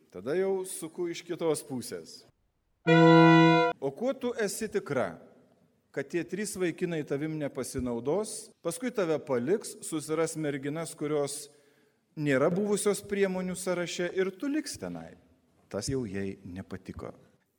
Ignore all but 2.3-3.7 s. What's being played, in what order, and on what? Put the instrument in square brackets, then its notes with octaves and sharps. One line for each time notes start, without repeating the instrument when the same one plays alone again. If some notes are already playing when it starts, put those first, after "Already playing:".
[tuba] E3 [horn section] B4 F5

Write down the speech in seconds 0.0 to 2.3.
Tada jau suku iš kitos pusės.